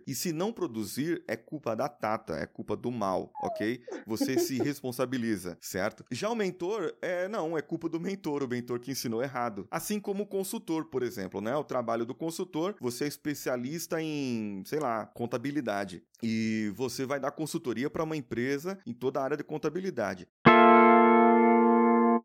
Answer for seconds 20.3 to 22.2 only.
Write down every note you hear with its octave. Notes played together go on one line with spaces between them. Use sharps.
A#3 F4 A4 E5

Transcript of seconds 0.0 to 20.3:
E se não produzir, é culpa da Tata, é culpa do mal, ok? Você se responsabiliza, certo? Já o mentor, é não, é culpa do mentor, o mentor que ensinou errado. Assim como o consultor, por exemplo, né? O trabalho do consultor, você é especialista em, sei lá, contabilidade. E você vai dar consultoria para uma empresa em toda a área de contabilidade.